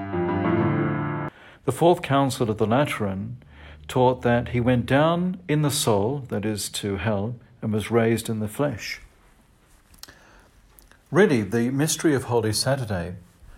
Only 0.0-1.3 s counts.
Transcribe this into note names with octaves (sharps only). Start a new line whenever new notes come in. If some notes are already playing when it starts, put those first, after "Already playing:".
Already playing: G2
F2
G2
F2 A2
A2 D3